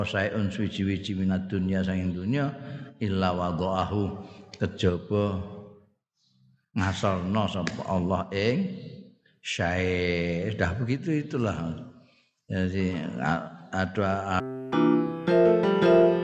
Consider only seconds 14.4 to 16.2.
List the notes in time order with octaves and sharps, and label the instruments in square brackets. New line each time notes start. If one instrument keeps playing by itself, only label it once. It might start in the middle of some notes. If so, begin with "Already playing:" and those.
Already playing: [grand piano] C3
[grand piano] E3 [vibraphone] A#3 D4 F4
[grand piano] F3 [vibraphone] F4 A#4 E5
[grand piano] A3
G3
[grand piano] F3 [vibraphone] F4 A#4 E5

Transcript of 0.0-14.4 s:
saeun suwi-wiji minat dunya saking dunya illa wadaahu kejaba ngasorno sapa Allah ing syae sudah begitu itulah. Jadi ada